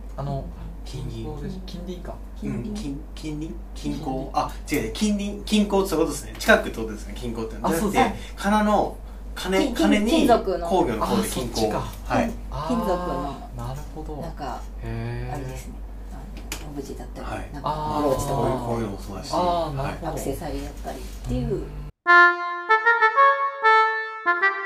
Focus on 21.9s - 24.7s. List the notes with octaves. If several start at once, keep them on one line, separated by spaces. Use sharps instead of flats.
F4
A4
A#4
A4
C#5
A4
F4
G4